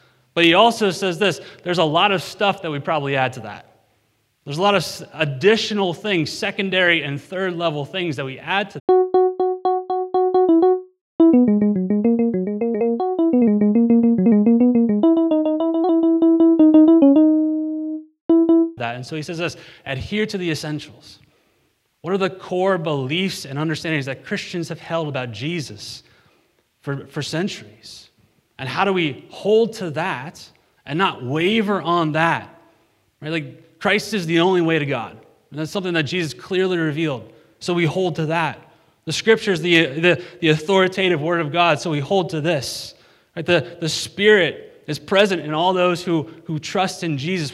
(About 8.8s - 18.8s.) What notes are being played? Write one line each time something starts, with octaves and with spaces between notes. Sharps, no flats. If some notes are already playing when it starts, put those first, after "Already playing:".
F#4
F#4
F#4
F#4
F#4
F#4
F#4
E4
F#4
E4
B3
G#3
G#3
F#3
G#3
A#3
A#3
F#3
G#3
A#3
G#3
A#3
F#4
E4
B3
A#3
G#3
G#3
A#3
A#3
A#3
F#3
A#3
G#3
A#3
B3
A#3
G#3
E4
E4
D#4
D#4
E4
E4
F#4
E4
E4
E4
E4
D#4
D#4
E4
C#4
D#4
E4
E4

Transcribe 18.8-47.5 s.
that. And so he says this adhere to the essentials. What are the core beliefs and understandings that Christians have held about Jesus for, for centuries? And how do we hold to that and not waver on that. Right? Like Christ is the only way to God. And that's something that Jesus clearly revealed. So we hold to that. The scripture is the, the, the authoritative word of God, so we hold to this. Right? The, the Spirit is present in all those who, who trust in Jesus.